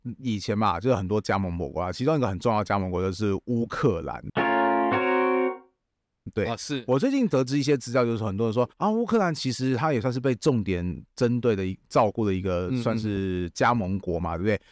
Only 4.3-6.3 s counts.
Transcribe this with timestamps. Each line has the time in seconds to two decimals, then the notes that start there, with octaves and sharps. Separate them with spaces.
4.37 A3 C#4 F4 A#4 C#5
4.92 C4 F#4 A#4 C#5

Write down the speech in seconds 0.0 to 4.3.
以前嘛，就是很多加盟国啊，其中一个很重要的加盟国就是乌克兰。